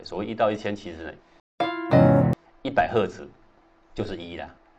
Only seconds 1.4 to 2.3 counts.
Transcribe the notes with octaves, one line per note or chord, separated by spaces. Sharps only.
E4 F4 F5
E2 G#2 C3 F#3 C#4 D#5